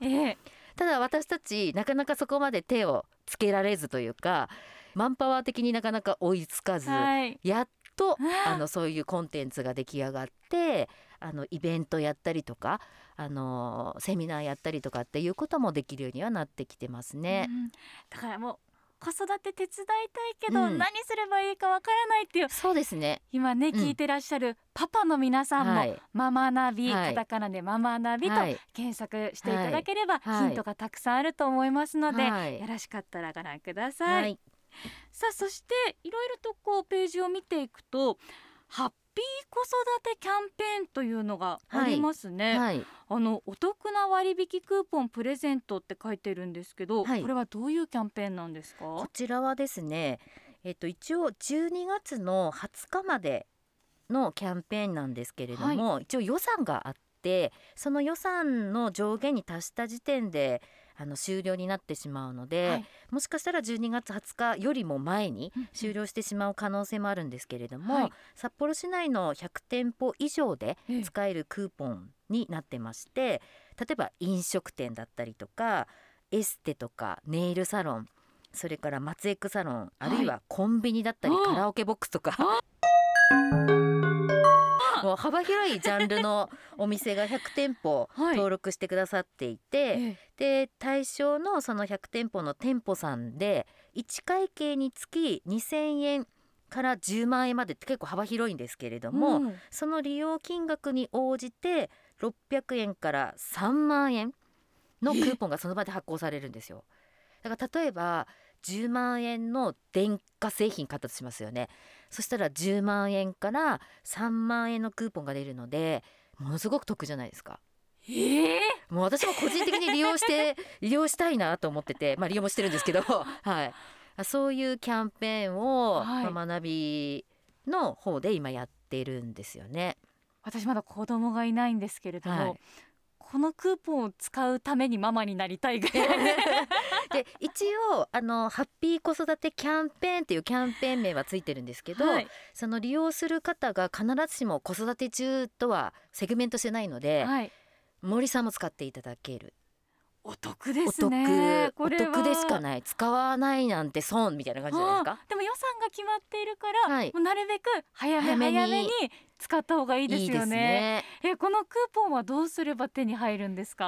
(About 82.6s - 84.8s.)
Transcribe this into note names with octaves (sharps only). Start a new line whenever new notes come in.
F5
G#6
C#4
D#3
G#4
G4
D5
C#6